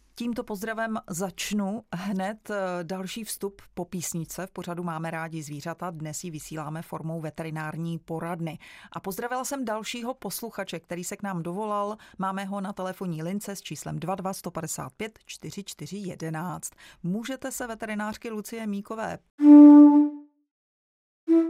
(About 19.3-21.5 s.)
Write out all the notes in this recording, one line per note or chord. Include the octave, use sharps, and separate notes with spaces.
D4
E4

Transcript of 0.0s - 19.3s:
Tímto pozdravem začnu hned eh, další vstup po písnice. V pořadu máme rádi zvířata, dnes ji vysíláme formou veterinární poradny. A pozdravila jsem dalšího posluchače, který se k nám dovolal. Máme ho na telefonní lince s číslem 22 155 4411. Můžete se veterinářky Lucie Míkové